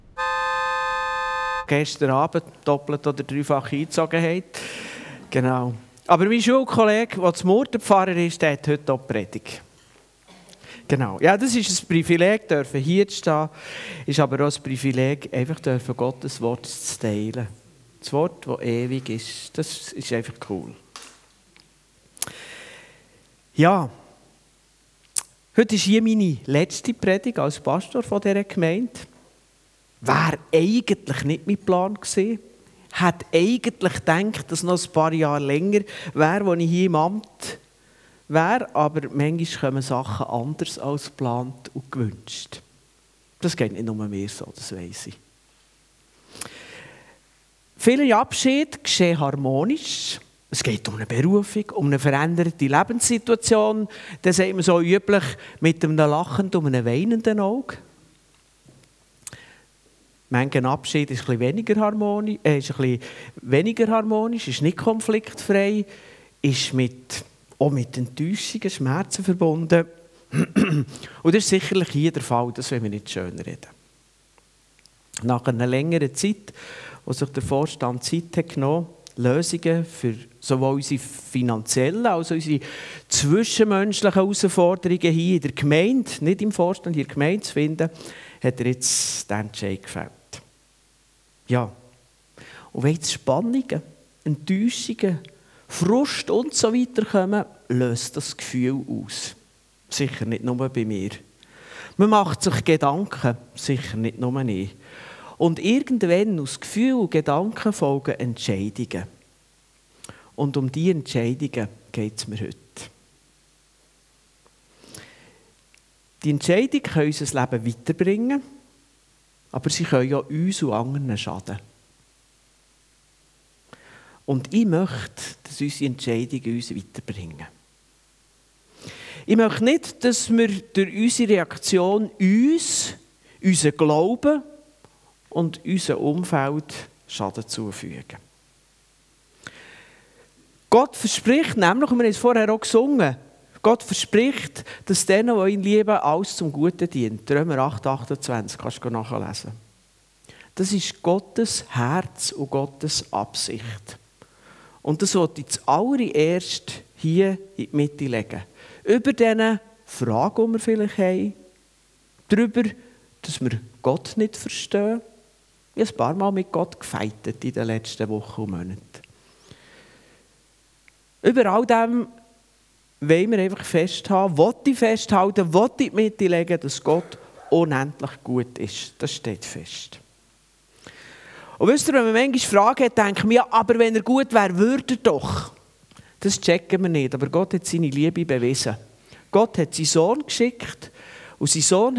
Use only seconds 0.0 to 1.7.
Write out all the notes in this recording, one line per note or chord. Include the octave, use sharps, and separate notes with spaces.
C5 A5 D#6